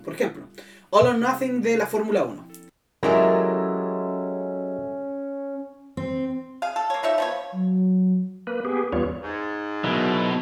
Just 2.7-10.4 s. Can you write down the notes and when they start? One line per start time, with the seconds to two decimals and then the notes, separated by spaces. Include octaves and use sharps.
3.03 F#3 G#3 A3 C#4 E4 G4 A#4
5.97 C4
6.62 G#4 F5
6.76 A4
6.90 A#3 C#5
7.03 F3 D#4 C#5 E5
7.18 F3 B3 C#5
7.52 F#3
8.47 A#3 B4
8.65 B3 G4 G#4
8.93 E2 G3 B3 F4 C#5
9.23 G#2
9.84 B2 F#3 E4 A#4